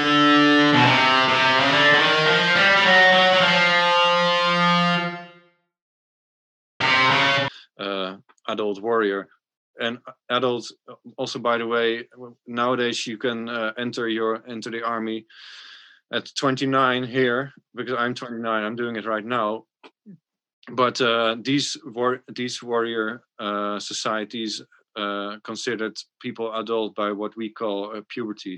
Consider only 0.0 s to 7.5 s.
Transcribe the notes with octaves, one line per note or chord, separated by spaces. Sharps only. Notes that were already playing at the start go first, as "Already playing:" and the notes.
Already playing: D3
B2
C3
C3
C#3
D3
D3
D#3
F3
G3
G3
F#3
F#3
F#3
F3
C3
C#3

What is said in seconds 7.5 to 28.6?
uh, adult warrior and adults also by the way nowadays you can uh, enter your enter the army at 29 here because I'm 29. I'm doing it right now. But uh, these war- these warrior uh, societies uh, considered people adult by what we call puberty.